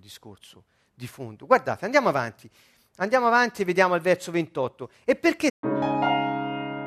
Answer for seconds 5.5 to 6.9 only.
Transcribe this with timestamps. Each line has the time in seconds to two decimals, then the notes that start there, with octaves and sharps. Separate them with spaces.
5.63 C#3 G#3 D#4
5.82 D#5 G#5
6.02 F5 A#5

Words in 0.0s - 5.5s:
il discorso di fondo. Guardate, andiamo avanti. Andiamo avanti e vediamo il verso 28. E perché